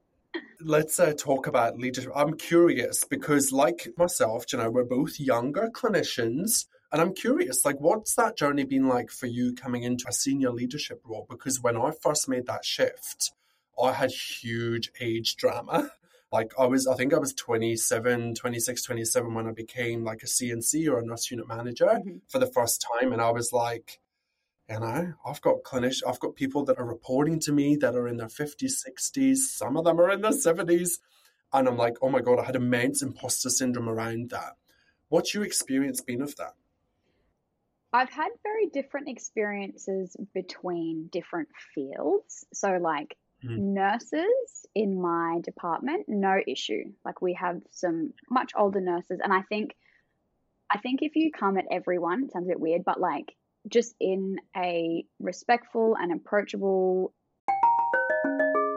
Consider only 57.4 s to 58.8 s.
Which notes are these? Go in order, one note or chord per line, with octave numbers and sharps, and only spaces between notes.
G5
A#5
A#5
C5
D#5
C#4
D#5
G#4